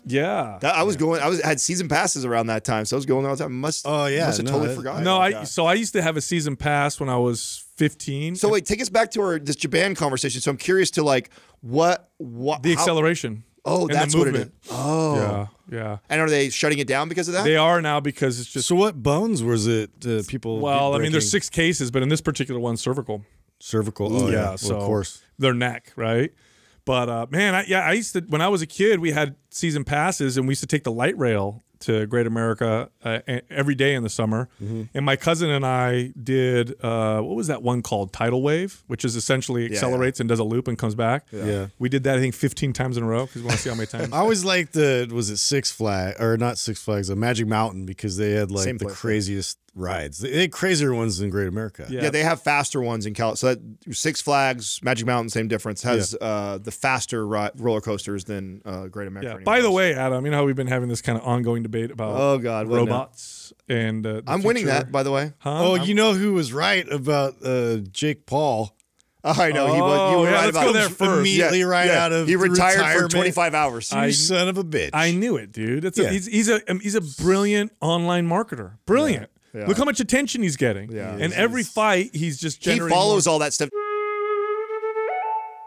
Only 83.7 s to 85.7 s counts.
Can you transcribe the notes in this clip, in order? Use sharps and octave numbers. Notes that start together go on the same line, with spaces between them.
G#4
A4
A4
A4
A4
F#5
A5